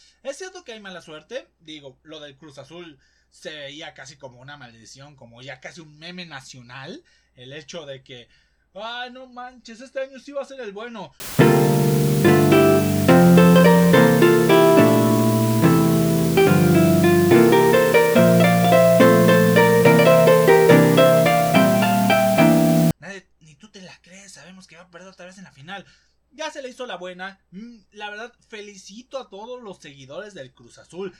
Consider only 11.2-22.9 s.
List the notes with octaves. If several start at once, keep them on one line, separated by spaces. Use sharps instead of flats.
D2 C3 G3 A#3 F4 A4
G2 D3 A3 F4
E4 G4
F2 C3 F3 C4
A4 C5
C5
A#4 D5
C3 E3 A#3 A4 C5
F4 A4
E4 G4
A#2 A3 D4
E2 C3 E3 A3
G4
G2 D3 F3 F4
E4
F4
C3 E3 A#3 F4 A4
G4 A#4
A4 C5
A#4 D5
A#2 F3 A#3 C5 E5
E5
D5 F5
F5
C5 E5
A#2 F3 A3 C4 A4 C5
A4 C5
A#4 D5
C3 E3 A#3 A#4 D5
D5
C5 E5
A4 C5
G4 A#4
C3 E3 A#3 D4 A#4 D5
C5 E5
D5 F5
A#2 G3 C4 E5 G5
F5 A5
E5 G5
E2 E3 A#3 D4 E5 G5